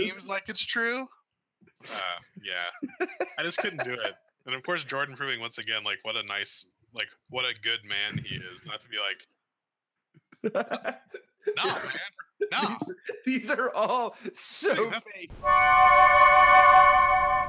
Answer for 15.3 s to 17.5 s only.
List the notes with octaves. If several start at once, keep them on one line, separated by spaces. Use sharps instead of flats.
D5 F#5 C6 C#6